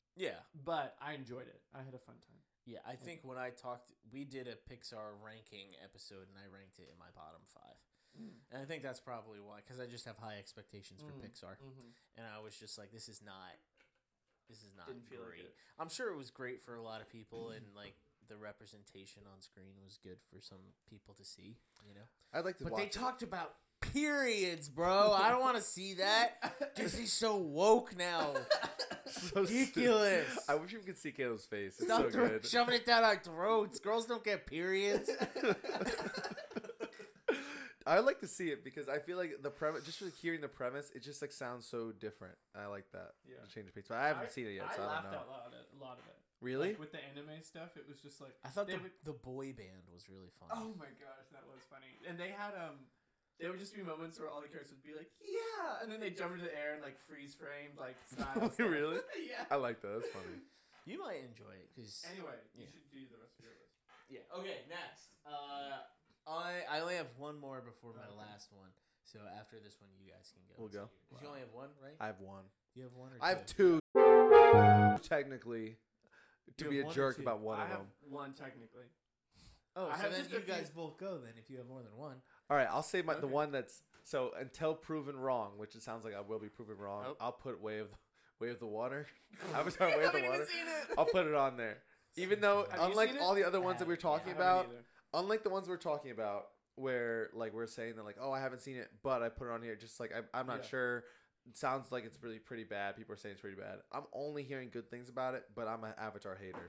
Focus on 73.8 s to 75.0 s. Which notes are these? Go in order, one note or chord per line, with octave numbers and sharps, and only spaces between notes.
B3 G4 A4 C5
G#4 A#4 F5 G#5 D6
G#2 F#5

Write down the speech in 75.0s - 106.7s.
two technically. To You be have a one or jerk two? about one I of have them. one technically. Oh, I so have then just a you few- guys both go then if you have more than one. All right, I'll say my the Okay. one that's so until proven wrong, which it sounds like I will be proven wrong. Oh. I'll put way of the way of the water. Avatar way of the water. seen it. I'll put it on there. Even though, Have you unlike seen it? all the other ones that we we're talking I haven't about, either. unlike the ones we're talking about, where like we're saying that like, oh, I haven't seen it, but I put it on here. Just like I, I'm not Yeah. sure. It sounds like it's really pretty bad. People are saying it's pretty bad. I'm only hearing good things about it, but I'm an Avatar hater.